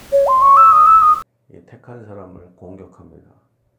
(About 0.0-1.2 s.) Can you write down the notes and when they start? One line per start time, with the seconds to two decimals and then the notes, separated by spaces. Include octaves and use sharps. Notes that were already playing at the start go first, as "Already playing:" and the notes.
0.12 C#5
0.27 C6
0.42 C#6
0.57 E6
0.72 D#6
0.86 E6
1.02 D#6